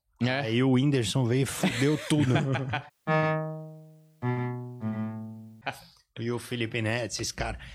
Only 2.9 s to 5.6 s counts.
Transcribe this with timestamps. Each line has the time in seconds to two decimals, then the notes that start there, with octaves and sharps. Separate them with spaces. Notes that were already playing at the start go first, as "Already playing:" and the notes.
3.08 D#3
4.23 B2
4.82 A2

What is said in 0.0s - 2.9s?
É. Aí o Whindersson veio e fudeu tudo.